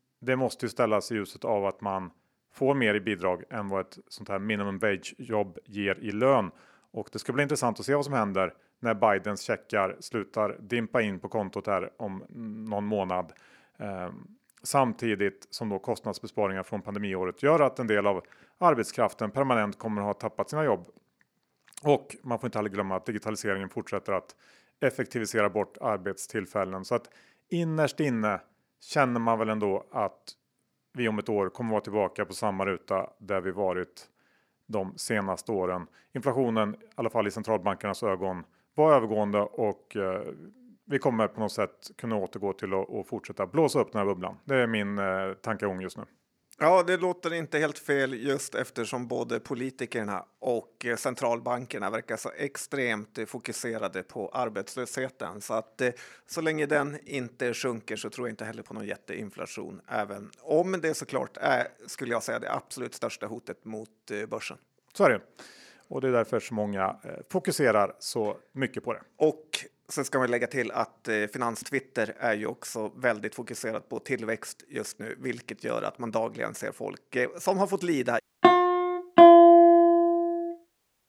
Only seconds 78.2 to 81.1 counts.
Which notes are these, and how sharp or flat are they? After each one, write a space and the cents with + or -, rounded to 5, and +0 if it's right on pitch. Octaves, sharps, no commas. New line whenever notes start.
F4 +40
F4 -40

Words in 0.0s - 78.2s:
det måste ju ställas i ljuset av att man får mer i bidrag än vad ett sånt här minimum wage jobb ger i lön. Och det ska bli intressant att se vad som händer när Bidens checkar slutar dimpa in på kontot här om någon månad. Ehm, samtidigt som då kostnadsbesparingar från pandemiåret gör att en del av arbetskraften permanent kommer att ha tappat sina jobb. Och man får inte heller glömma att digitaliseringen fortsätter att effektivisera bort arbetstillfällen så att innerst inne känner man väl ändå att vi om ett år kommer vara tillbaka på samma ruta där vi varit de senaste åren. Inflationen, i alla fall i centralbankernas ögon, var övergående och eh, vi kommer på något sätt kunna återgå till att fortsätta blåsa upp den här bubblan. Det är min eh, tankegång just nu. Ja, det låter inte helt fel just eftersom både politikerna och centralbankerna verkar så extremt fokuserade på arbetslösheten. Så att eh, så länge den inte sjunker så tror jag inte heller på någon jätteinflation. Även om det såklart är, skulle jag säga, det absolut största hotet mot eh, börsen. Så är det. Och det är därför så många eh, fokuserar så mycket på det. Och Sen ska man lägga till att eh, Finanstwitter är ju också väldigt fokuserat på tillväxt just nu, vilket gör att man dagligen ser folk eh, som har fått lida